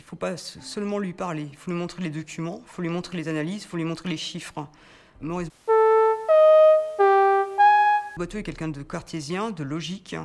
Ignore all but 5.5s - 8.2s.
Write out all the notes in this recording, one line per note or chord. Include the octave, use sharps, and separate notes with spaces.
A4
D#5
G4
G#5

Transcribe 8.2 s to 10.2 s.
Boiteux est quelqu'un de cartésien, de logique.